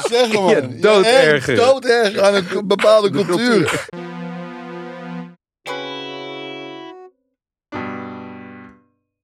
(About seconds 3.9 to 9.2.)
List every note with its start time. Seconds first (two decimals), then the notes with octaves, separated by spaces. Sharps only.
3.93 F3 B3
5.67 C#3 C4 C#4 E4 F#4 B4
7.72 G2 B2 D4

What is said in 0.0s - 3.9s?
om te zeggen, man. Ja, dood erger. Dood erger aan een bepaalde cultuur.